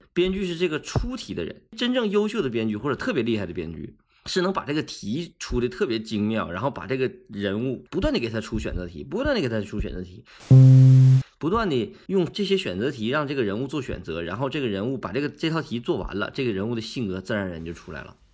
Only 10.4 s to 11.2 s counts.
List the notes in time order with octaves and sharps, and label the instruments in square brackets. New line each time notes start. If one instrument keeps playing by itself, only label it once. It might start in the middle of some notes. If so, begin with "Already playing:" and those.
[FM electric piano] C3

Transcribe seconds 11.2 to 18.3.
不断的用这些选择题让这个人物做选择，然后这个人物把这个这套题做完了，这个人物的性格自然而然就出来了。